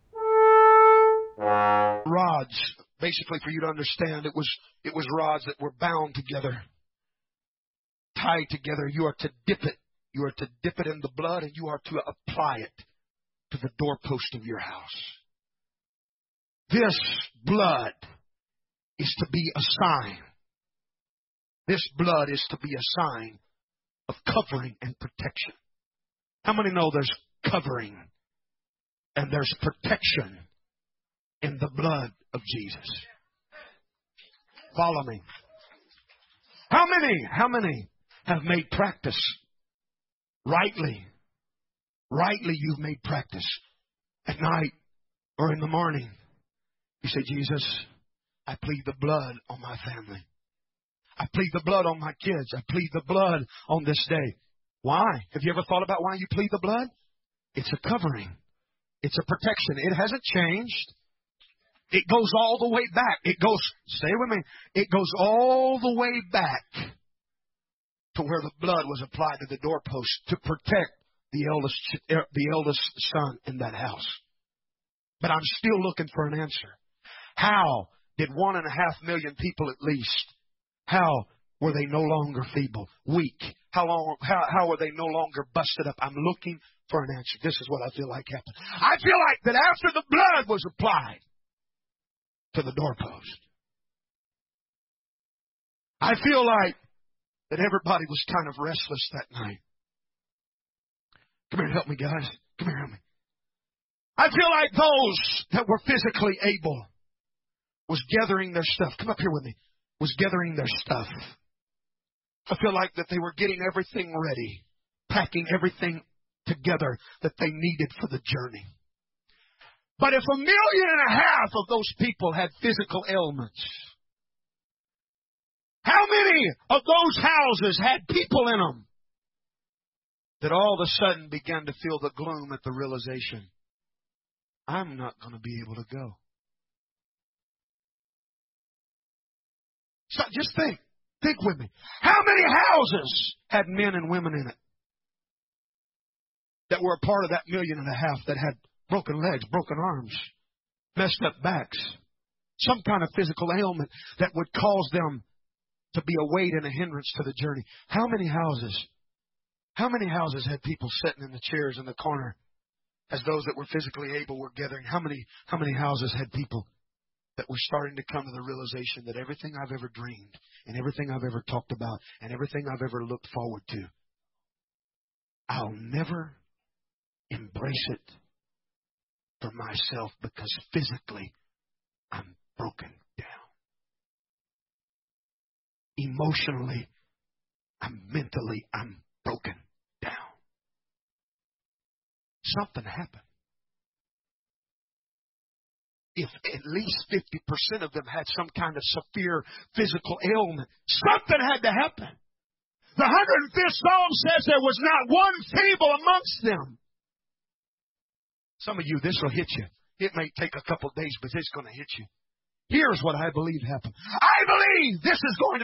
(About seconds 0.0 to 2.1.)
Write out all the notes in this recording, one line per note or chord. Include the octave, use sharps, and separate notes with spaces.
A4
G#2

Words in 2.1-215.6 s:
rods, basically for you to understand, it was, it was rods that were bound together, tied together. You are to dip it. You are to dip it in the blood and you are to apply it to the doorpost of your house. This blood is to be a sign. This blood is to be a sign of covering and protection. How many know there's covering and there's protection in the blood of Jesus. Follow me. How many, how many have made practice rightly? Rightly you've made practice at night or in the morning. You say, Jesus, I plead the blood on my family. I plead the blood on my kids. I plead the blood on this day. Why? Have you ever thought about why you plead the blood? It's a covering. It's a protection. It hasn't changed. It goes all the way back. It goes, stay with me, it goes all the way back to where the blood was applied to the doorpost to protect the eldest, er, the eldest son in that house. But I'm still looking for an answer. How did one and a half million people at least, how were they no longer feeble, weak? How long, how, how were they no longer busted up? I'm looking for an answer. This is what I feel like happened. I feel like that after the blood was applied to the doorpost, I feel like that everybody was kind of restless that night. Come here, help me, guys. Come here, help me. I feel like those that were physically able was gathering their stuff. Come up here with me. Was gathering their stuff. I feel like that they were getting everything ready, packing everything together that they needed for the journey. But if a million and a half of those people had physical ailments, how many of those houses had people in them that all of a sudden began to feel the gloom at the realization, I'm not going to be able to go? So just think, think with me. How many houses had men and women in it that were a part of that million and a half that had broken legs, broken arms, messed up backs, some kind of physical ailment that would cause them to be a weight and a hindrance to the journey. How many houses? How many houses had people sitting in the chairs in the corner as those that were physically able were gathering? How many how many houses had people that were starting to come to the realization that everything I've ever dreamed and everything I've ever talked about and everything I've ever looked forward to, I'll never embrace it for myself because physically I'm broken down. Emotionally, I'm mentally, I'm broken down. Something happened. If at least 50% of them had some kind of severe physical ailment, something had to happen. The 105th Psalm says there was not one feeble amongst them. Some of you, this will hit you. It may take a couple days, but it's going to hit you. Here's what I believe happened. I believe this is going